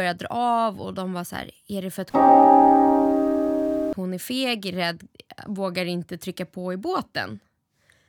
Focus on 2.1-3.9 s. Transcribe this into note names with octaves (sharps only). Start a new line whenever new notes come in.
C#4 D#4 G4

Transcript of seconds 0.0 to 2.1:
började dra av och de var så här, är det för att